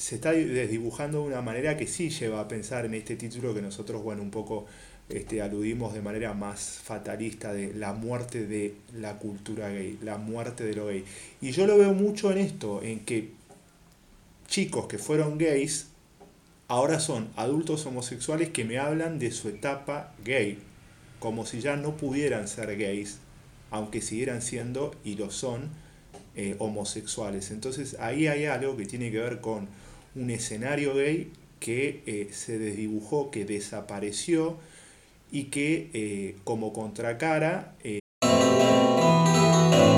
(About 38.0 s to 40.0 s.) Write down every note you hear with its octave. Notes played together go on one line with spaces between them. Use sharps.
B2 A3 C4 A4
G4
B2 A3 C4
E3 B3
G4
E3 B3 A4
F#4
A2 E3 A3 C4 D4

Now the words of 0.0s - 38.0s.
está desdibujando de una manera que sí lleva a pensar en este título que nosotros, bueno, un poco este, aludimos de manera más fatalista de la muerte de la cultura gay, la muerte de lo gay. Y yo lo veo mucho en esto, en que chicos que fueron gays ahora son adultos homosexuales que me hablan de su etapa gay, como si ya no pudieran ser gays, aunque siguieran siendo y lo son eh, homosexuales. Entonces ahí hay algo que tiene que ver con un escenario gay que eh, se desdibujó, que desapareció y que eh, como contracara